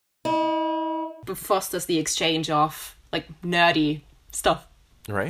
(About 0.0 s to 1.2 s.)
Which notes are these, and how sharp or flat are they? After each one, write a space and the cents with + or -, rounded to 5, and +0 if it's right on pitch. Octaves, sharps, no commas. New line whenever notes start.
E4 -35 D#5 +0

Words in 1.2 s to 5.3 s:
it fosters the exchange of like nerdy stuff. Right?